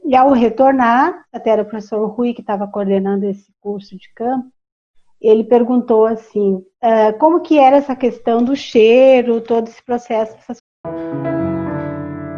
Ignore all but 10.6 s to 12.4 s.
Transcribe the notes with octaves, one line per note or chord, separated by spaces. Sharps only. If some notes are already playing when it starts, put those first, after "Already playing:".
E3 E4
C#3
E4
F#2
D3 D4